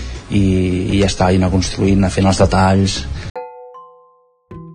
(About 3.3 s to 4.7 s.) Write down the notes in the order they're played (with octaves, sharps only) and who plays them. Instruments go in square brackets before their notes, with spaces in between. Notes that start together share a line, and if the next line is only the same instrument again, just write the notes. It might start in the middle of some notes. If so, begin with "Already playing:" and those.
[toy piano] B4 F#5 A5
C6
[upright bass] E3 F4 [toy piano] F#4